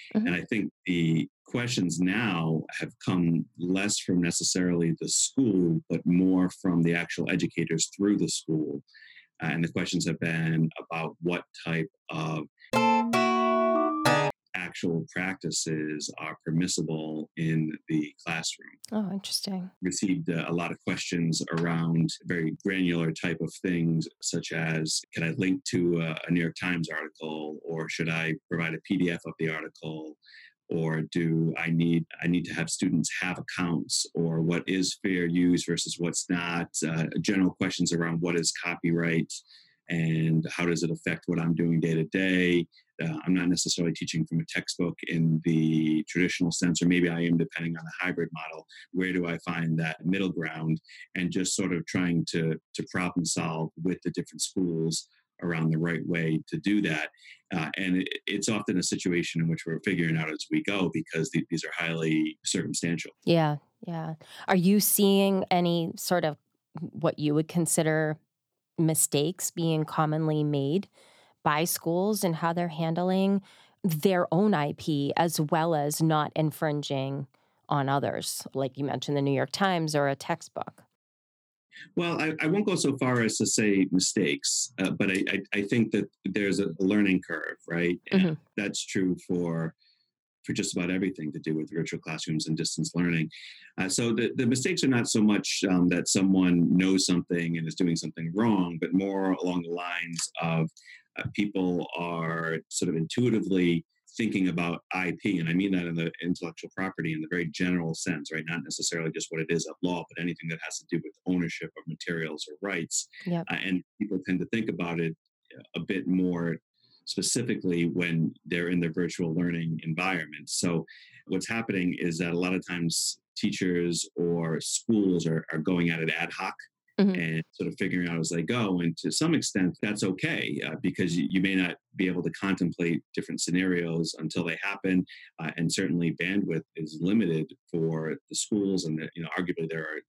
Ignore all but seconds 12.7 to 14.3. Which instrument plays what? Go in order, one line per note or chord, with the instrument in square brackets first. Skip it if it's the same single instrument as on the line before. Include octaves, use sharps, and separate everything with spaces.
[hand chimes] A#3 [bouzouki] C4 A4
[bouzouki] E4 F#4
[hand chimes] D#4 D6
[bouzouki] D3 B3 G#4 [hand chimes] D5 D#5 A#5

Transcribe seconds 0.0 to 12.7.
Mm-hmm. And I think the questions now have come less from necessarily the school, but more from the actual educators through the school. Uh, and the questions have been about what type of